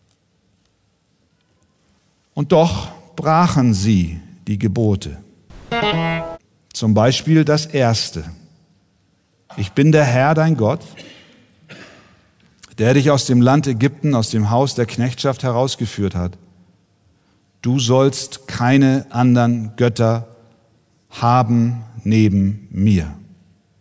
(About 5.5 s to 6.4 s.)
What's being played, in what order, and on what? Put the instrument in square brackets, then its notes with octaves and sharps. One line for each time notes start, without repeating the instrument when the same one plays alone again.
[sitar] A#3
G#3
E3